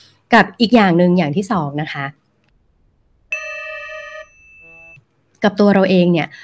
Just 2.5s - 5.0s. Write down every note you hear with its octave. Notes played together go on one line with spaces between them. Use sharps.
D5 D#5 E7
E3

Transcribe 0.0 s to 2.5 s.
กับอีกอย่างหนึ่งอย่างที่สองนะคะ